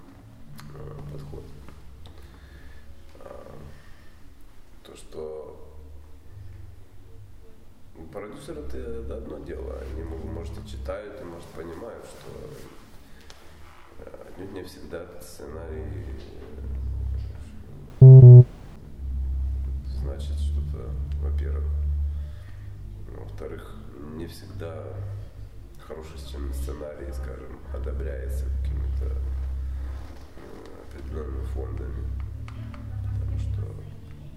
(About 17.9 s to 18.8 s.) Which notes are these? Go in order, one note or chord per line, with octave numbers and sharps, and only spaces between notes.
C3
B2